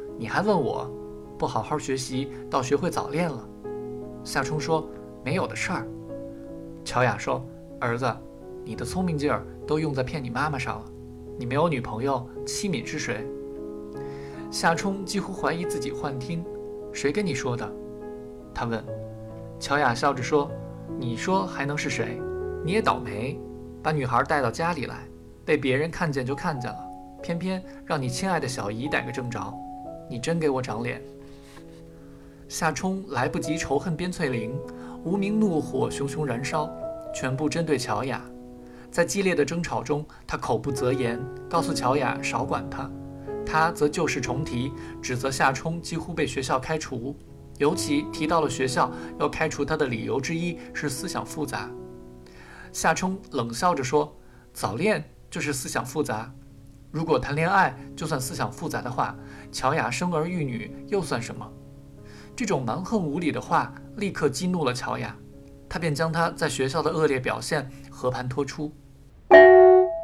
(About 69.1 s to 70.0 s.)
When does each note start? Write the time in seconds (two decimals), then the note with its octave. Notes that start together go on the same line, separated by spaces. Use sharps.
69.31 F#4 E5 G#5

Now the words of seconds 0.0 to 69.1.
：“你还问我？不好好学习，倒学会早恋了。”夏冲说：“没有的事儿。”乔雅说：“儿子，你的聪明劲儿都用在骗你妈妈上了。你没有女朋友，七敏是谁？”夏冲几乎怀疑自己幻听：“谁跟你说的？”他问。乔雅笑着说：“你说还能是谁？你也倒霉，把女孩带到家里来，被别人看见就看见了。”偏偏让你亲爱的小姨逮个正着，你真给我长脸！夏冲来不及仇恨边翠玲，无名怒火熊熊燃烧，全部针对乔雅。在激烈的争吵中，他口不择言，告诉乔雅少管他，他则旧事重提，指责夏冲几乎被学校开除，尤其提到了学校要开除他的理由之一是思想复杂。夏冲冷笑着说：“早恋就是思想复杂。”如果谈恋爱就算思想复杂的话，乔雅生儿育女又算什么？这种蛮横无理的话立刻激怒了乔雅。他便将他在学校的恶劣表现和盘托出。